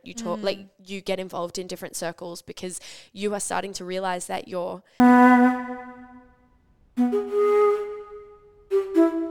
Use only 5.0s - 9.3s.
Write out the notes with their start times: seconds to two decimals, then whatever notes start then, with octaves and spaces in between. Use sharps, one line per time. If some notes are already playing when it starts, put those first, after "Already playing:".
Already playing: B3
6.97 B3
7.12 G#4
7.28 G#4
8.71 G4
8.95 E4